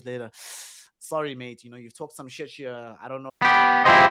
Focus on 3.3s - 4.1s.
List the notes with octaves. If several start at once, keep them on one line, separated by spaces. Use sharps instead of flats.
B3 G4
E4 F4 G4 G#4 C5 D#5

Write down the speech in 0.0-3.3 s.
later. Sorry, mate. You know, you've talked some shit here. I don't know